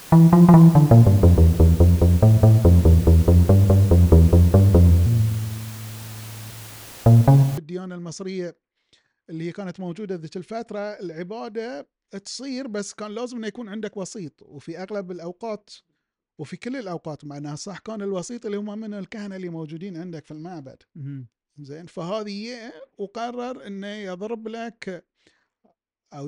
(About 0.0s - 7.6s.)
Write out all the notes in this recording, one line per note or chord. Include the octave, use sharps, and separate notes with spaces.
E3
F3
F3
E3
D3
A#2
G2
F2
E2
E2
F2
F2
A2
A2
F2
E2
E2
F2
G2
G2
F2
E2
F2
G2
F2
E2
F2
A#2
A2
A#2
C#3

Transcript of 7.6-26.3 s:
الديانة المصرية اللي هي كانت موجودة ذيك الفترة العبادة تصير بس كان لازم إنه يكون عندك وسيط وفي أغلب الأوقات وفي كل الأوقات معناها صح كان الوسيط اللي هم من الكهنة اللي موجودين عندك في المعبد. زين فهذه وقرر إنه يضرب لك أو